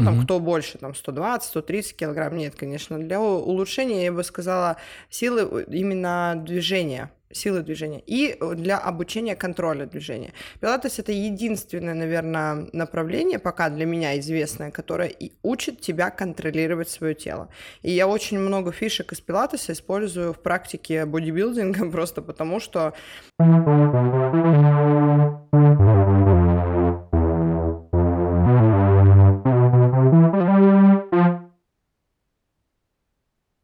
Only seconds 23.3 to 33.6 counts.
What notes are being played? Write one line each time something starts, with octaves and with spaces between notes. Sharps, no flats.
E3
D3
B2
C3
E3
E3
D3
D3
G2
A2
G2
G2
G2
F2
E2
F2
B2
A2
G2
C3
B2
B2
C3
E3
G3
F3
G3
F3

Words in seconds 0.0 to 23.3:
там кто больше, там 120, 130 килограмм. Нет, конечно. Для улучшения, я бы сказала, силы именно движения силы движения и для обучения контроля движения. Пилатес— это единственное, наверное, направление, пока для меня известное, которое и учит тебя контролировать свое тело. И я очень много фишек из пилатеса использую в практике бодибилдинга просто потому, что